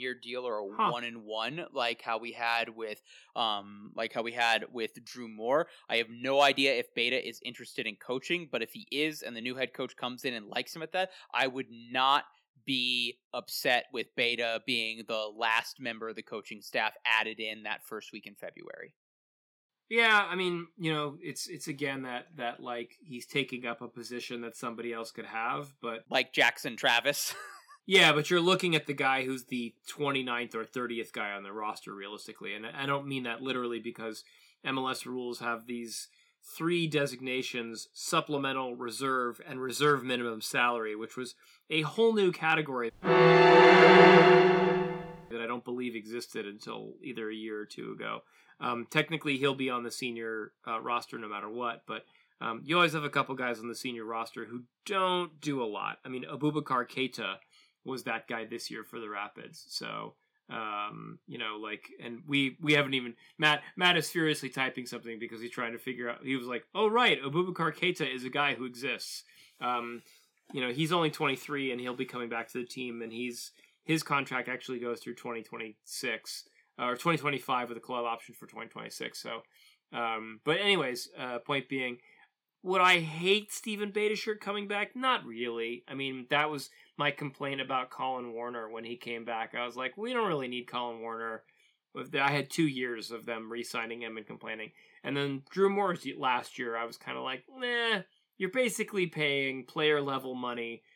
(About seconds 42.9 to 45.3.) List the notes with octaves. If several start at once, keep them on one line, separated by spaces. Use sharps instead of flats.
E3 F#3 G4 F5 A5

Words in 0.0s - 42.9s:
year deal or a Huh. one in one, like how we had with um like how we had with Drew Moor. I have no idea if Beta is interested in coaching, but if he is and the new head coach comes in and likes him at that, I would not be upset with Beta being the last member of the coaching staff added in that first week in February. Yeah, I mean, you know, it's it's again that that like he's taking up a position that somebody else could have, but Like Jackson Travis. yeah, but you're looking at the guy who's the 29th or 30th guy on the roster realistically, and I don't mean that literally because MLS rules have these three designations supplemental reserve and reserve minimum salary which was a whole new category